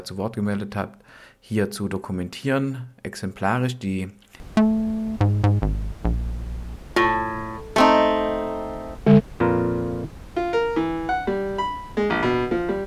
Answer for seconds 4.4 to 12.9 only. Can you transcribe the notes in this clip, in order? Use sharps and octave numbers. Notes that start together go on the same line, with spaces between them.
A3
G#2
G#2
G#1
A#1
A2 F4
A3 C4 D#4
D3 G#3
F2 A#2 F4 B4 A#5
F4
A#4
E3
F#5
G3
B5
G#3
A#1
B2
F3
G3